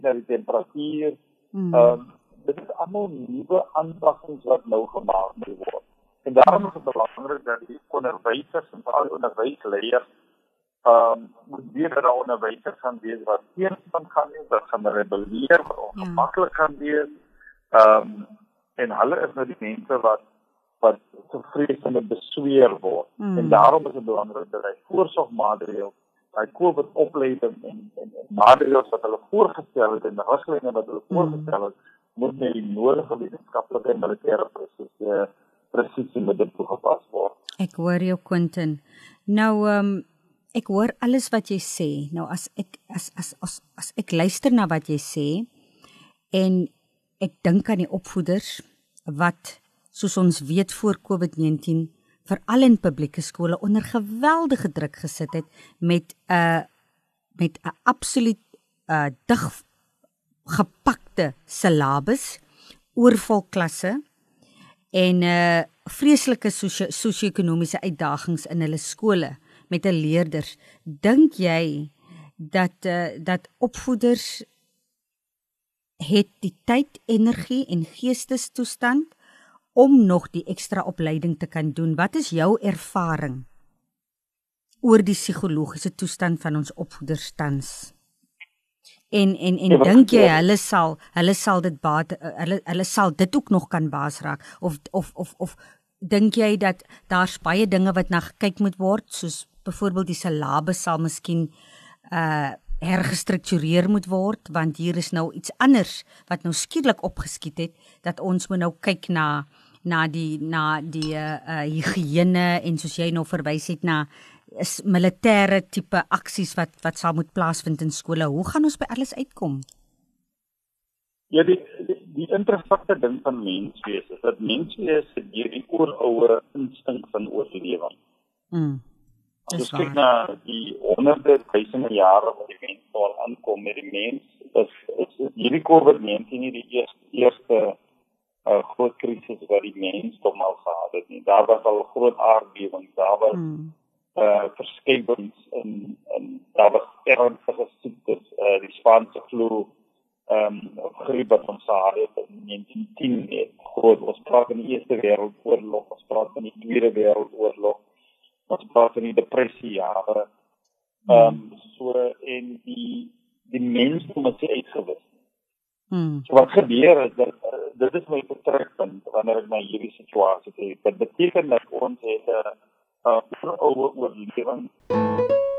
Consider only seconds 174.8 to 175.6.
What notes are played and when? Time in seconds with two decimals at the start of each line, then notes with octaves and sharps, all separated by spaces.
174.90 G#2 E3 A3 B4
175.18 B4
175.29 C#5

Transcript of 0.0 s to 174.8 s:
na die temperatuur. Hmm. Ehm um, dit is almal nuwe aanpassings wat nou gemaak moet word. En daarom is dit belangrik dat die onderwysers en veral onderwysleiers ehm um, moet weer dat onderwysers gaan wees wat teenstand gaan wees, wat gaan rebelleer, wat ja. ongemaklik gaan wees. Ehm um, en hulle is nou die mense wat wat vreesende besweer word. Mm. En daarom is dit belangrik dat hy voorsorgmaatreëls, hy COVID opleiding en en, en maatreëls wat hulle voorgestel het en die riglyne wat hulle mm. voorgestel het, moet met die nodige wetenskaplike en militêre presisie presisie met dit toegepas word. Ek hoor jou Quentin. Nou ehm um, ek hoor alles wat jy sê. Nou as ek as as as as ek luister na wat jy sê en ek dink aan die opvoeders wat soos ons weet voor COVID-19 veral in publieke skole onder geweldige druk gesit het met 'n uh, met 'n absoluut uh, dig gepakte syllabus oorvol klasse en 'n uh, vreeslike sosio-ekonomiese uitdagings in hulle skole met 'n leerders dink jy dat uh, dat opvoeders het die tyd, energie en geestestoestand om nog die ekstra opleiding te kan doen. Wat is jou ervaring oor die psigologiese toestand van ons opvoeders tans? En en en ja, dink jy hulle sal hulle sal dit baat hulle hulle sal dit ook nog kan baas raak of of of of dink jy dat daar's baie dinge wat na gekyk moet word soos byvoorbeeld die syllabus sal miskien uh hergestruktureer moet word want hier is nou iets anders wat nou skielik opgeskiet het dat ons moet nou kyk na na die na die uh higiëne en soos jy nou verwys het na is militêre tipe aksies wat wat sal moet plaasvind in skole. Hoe gaan ons by alles uitkom? Ja, die die, die interessante ding van menswees is dat menswees het hierdie ooroue instink van oorlewing. Mm. As ons kyk na die honderde duisende jare wat die mens al aankom met die mens, is, is, is hierdie COVID-19 nie die eerste eerste uh, groot krisis wat die mens tot nou gehad het nie. Daar was al groot aardbewings, daar was hmm. uh verskeidings in in daar was ernstige siektes, uh die Spaanse flu, ehm um, griep wat ons gehad het in 1910 het groot ons praat van die Eerste Wêreldoorlog, ons praat van die Tweede Wêreldoorlog ons praat van die depressie jare. Ehm um, so en die die mense moet se uitgewis. Hmm. So wat gebeur is dat uh, dit is my vertrekpunt wanneer ek na hierdie situasie kyk. Dit beteken dat ons het 'n uh, uh, oor oorlewing